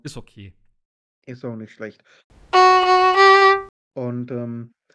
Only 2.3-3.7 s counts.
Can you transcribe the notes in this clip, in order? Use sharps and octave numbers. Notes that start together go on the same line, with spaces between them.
F#4
F#4
G4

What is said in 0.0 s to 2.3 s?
Ist okay. Ist auch nicht schlecht.